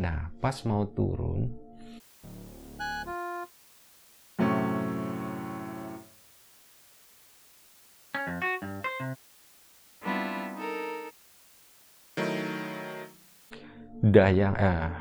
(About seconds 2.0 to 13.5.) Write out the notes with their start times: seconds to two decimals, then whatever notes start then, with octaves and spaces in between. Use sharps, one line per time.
2.23 D1
2.80 G#5 F#6
3.06 F4
4.39 F#2 A2 C3 A3 C#4
8.15 C#4
8.27 F2
8.42 F#4
8.62 G2
8.84 C5
9.00 C3
10.01 G3 B3 C4 D4 E4 F4
10.55 D#4 A4 A#4
12.17 D#3 F#3 A3 D#4 E4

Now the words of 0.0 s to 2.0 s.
Nah pas mau turun